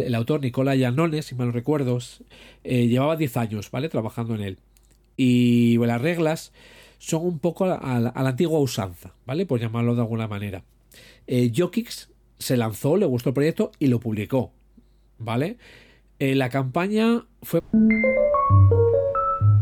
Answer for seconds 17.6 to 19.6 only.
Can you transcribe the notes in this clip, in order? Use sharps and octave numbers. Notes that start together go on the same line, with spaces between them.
A3
C7
C5
D5
C#6
G2
A#4
C#5
E6
G#2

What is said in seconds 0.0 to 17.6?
el autor Nicola Llanones, si mal no recuerdo, llevaba 10 años, ¿vale? Trabajando en él. Y bueno, las reglas son un poco a, a la- a la antigua usanza, ¿vale? Por llamarlo de alguna manera. Eh, Jokix se lanzó, le gustó el proyecto y lo publicó, ¿vale? Eh, la campaña fue